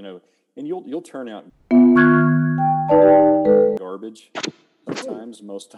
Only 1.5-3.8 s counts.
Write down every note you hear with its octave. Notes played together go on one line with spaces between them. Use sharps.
B3 F4 E5
D#3 C#6 F6 F#6 G#6
G5
D#4 B4 D5 A5
G4 G5
G#3 A4 B4